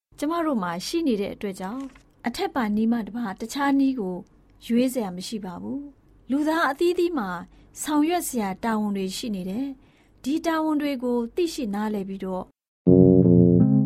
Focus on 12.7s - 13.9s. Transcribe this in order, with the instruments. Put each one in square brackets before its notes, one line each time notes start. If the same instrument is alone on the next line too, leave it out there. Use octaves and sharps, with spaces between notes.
[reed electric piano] C#2 C3 F3 [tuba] F#2
[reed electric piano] C2 A#2 F3 [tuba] F2
[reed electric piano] C#3 G#3 C4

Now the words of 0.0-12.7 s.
ကျမတို့မှာရှိနေတဲ့အတွက်ကြောင့်အထက်ပါနီးမှတပါတခြားနီးကိုရွေးစရာမရှိပါဘူး။လူသားအသီးသီးမှာဆောင်ရွက်စရာတာဝန်တွေရှိနေတယ်။ဒီတာဝန်တွေကိုသိရှိနားလည်ပြီးတော့